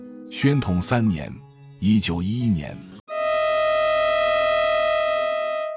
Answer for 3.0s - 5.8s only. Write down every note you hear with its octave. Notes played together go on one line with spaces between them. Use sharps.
D#5 E5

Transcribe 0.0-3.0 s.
宣统三年（一九一一年），